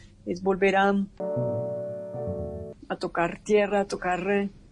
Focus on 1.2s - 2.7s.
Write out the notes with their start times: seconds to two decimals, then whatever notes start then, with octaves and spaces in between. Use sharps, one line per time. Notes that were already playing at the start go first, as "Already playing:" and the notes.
Already playing: F#3 A3 D4
1.36 B2
1.48 A2
2.13 B2 A3 F#4 D5
2.27 F#2
2.39 E2